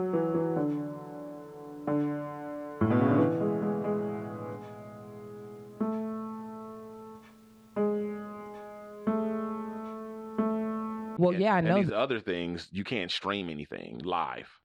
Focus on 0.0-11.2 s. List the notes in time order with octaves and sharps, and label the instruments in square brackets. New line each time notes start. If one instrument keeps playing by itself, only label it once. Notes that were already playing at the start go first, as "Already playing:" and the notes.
Already playing: [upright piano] F#3
E3
E3
D3
D3
A2
B2
C#3
D3
E3
G#3
G#3
G#3
A3
G#3
A3
A3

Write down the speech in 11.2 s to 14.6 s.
Well, And- yeah, I and know these th- other things you can't stream anything live.